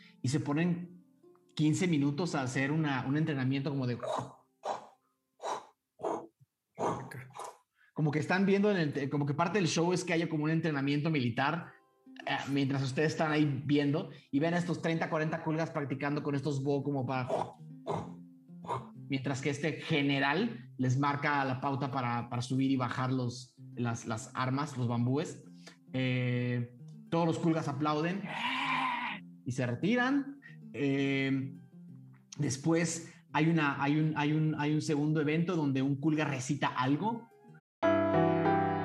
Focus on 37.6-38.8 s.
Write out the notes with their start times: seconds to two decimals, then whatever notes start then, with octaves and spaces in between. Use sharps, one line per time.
37.83 G2 E4
38.13 E3 F#4
38.45 G2 G4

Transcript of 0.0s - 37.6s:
Y se ponen 15 minutos a hacer una- un entrenamiento como de. Como que están viendo, en el- como que parte del show es que haya como un entrenamiento militar mientras ustedes están ahí viendo y ven a estos 30, 40 culgas practicando con estos bo como para. Mientras que este general les marca la pauta para, subir y bajar los, las, las armas, los bambúes. Eh, todos los culgas aplauden y se retiran. Eh, después hay, una, hay, un, hay, un, hay un segundo evento donde un culga recita algo.